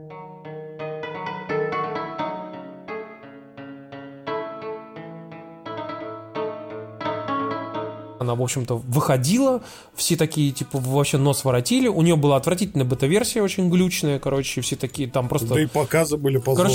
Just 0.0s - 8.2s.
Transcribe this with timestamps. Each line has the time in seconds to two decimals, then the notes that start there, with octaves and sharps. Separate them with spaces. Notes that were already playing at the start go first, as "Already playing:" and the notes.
Already playing: D#3
0.10 F#3
0.45 D#3
0.79 D#3 D#5
1.03 B4
1.15 F#3
1.26 B4
1.49 D#3 A4
1.72 F#4
1.84 A3
1.95 E4
2.18 F#3 D#4
2.53 C#3
2.88 A3 G#4
3.23 C#3
3.57 C#3
3.92 C#3
4.27 A3 E4
4.62 A3
4.96 E3
5.31 E3
5.65 A2 E4
5.77 D#4
5.89 E4
6.00 A2
6.35 A3 D#4
6.70 A2
7.01 A2 D#4 E4
7.28 C#4
7.40 A2
7.51 E4
7.74 A2 D#4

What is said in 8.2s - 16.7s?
она, в общем-то, выходила, все такие, типа, вообще нос воротили. У нее была отвратительная бета-версия, очень глючная, короче, все такие, там просто... Да и показы были позорные.